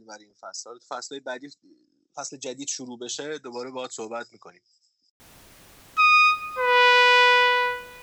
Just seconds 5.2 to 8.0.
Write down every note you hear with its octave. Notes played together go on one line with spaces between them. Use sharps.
D#6
B4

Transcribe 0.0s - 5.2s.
برای این فصل. حالا تو فصل های بعدی فصل جدید شروع بشه دوباره باهات صحبت می‌کنیم.